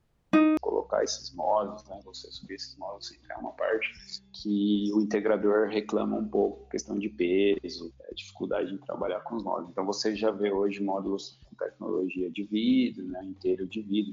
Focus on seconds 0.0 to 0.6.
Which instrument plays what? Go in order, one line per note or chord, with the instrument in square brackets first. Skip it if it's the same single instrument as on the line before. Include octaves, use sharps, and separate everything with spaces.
[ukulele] D#4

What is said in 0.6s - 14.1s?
colocar esses módulos, né, você subir esses módulos sempre é uma parte que o integrador reclama um pouco, questão de peso, é, dificuldade em trabalhar com os módulos. Então você já vê hoje módulos com tecnologia de vidro, né, inteiro de vidro,